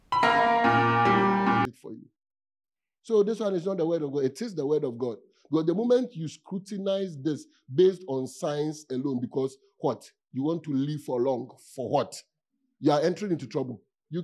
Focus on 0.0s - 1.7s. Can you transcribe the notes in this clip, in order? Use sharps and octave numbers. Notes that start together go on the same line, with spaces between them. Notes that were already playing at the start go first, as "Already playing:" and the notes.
B5
A#3 A#4 A#5
A#2
G3
A#2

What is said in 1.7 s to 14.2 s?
it for you. So this one is not the word of God, it is the word of God. Because the moment you scrutinize this based on science alone, because what? You want to live for long. For what? You are entering into trouble. You